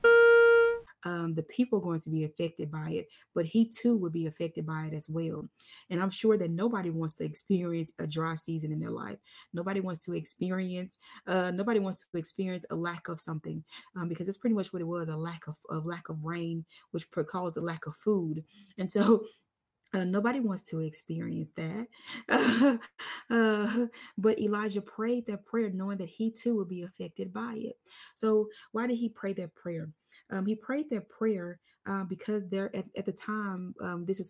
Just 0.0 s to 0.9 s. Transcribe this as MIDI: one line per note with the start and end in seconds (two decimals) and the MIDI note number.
0.04 0.76 70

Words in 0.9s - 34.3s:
um, the people going to be affected by it, but he too would be affected by it as well. And I'm sure that nobody wants to experience a dry season in their life. Nobody wants to experience, uh, nobody wants to experience a lack of something um, because it's pretty much what it was a lack of, a lack of rain, which caused a lack of food. And so uh, nobody wants to experience that. uh, but Elijah prayed that prayer knowing that he too would be affected by it. So, why did he pray that prayer? Um, he prayed that prayer uh, because there at, at, the time, um, this is